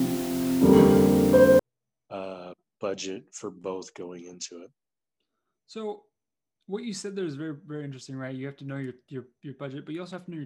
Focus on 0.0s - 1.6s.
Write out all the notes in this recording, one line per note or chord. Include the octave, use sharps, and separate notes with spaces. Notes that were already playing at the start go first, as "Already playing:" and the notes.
Already playing: C3 F3 C4
F2 D3 G3 A#3
C5